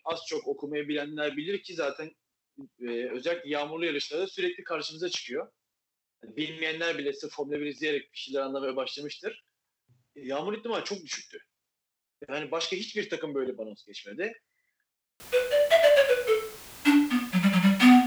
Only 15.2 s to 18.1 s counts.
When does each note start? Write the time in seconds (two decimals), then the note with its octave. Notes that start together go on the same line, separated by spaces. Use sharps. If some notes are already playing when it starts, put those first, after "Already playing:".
15.33 B4
15.51 D5
15.71 E5
15.83 D5
15.96 C#5
16.09 B4
16.27 A4
16.85 D4
17.11 B3
17.33 F#3
17.42 G3
17.53 F#3
17.62 G3
17.81 B3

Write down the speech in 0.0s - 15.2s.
az çok okumayı bilenler bilir ki zaten e, özellikle yağmurlu yarışlarda sürekli karşımıza çıkıyor. Yani bilmeyenler bile sırf Formula 1 izleyerek bir şeyler anlamaya başlamıştır. E, yağmur ihtimali çok düşüktü. Yani başka hiçbir takım böyle bir anons geçmedi.